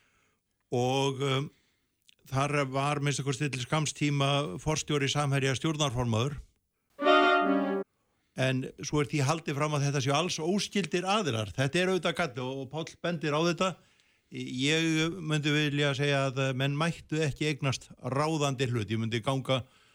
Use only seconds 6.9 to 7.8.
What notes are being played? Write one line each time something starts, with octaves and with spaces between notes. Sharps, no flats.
D4 F#4 D#5 F5
G3 C#4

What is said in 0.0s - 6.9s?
og um, þar var mestakosti til skamstíma forstjóri samherja stjórnarformaður